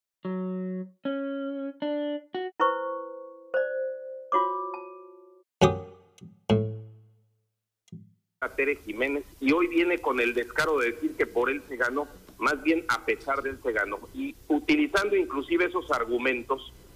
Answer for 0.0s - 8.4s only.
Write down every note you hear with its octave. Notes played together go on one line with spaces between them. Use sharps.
F#3
C#4
D4
F#4
E4 B4 C5 C#6
C5 D5
F4 F#4 C#5 D6
A5
F#2 C#4 G4 D#6
A2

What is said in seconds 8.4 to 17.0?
a Tere Jiménez y hoy viene con el descaro de decir que por él se ganó, más bien a pesar de él se ganó. Y utilizando inclusive esos argumentos